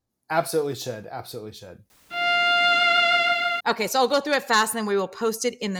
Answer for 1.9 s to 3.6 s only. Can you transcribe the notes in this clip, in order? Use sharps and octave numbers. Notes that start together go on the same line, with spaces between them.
F5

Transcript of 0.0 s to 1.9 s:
Absolutely should. Absolutely should.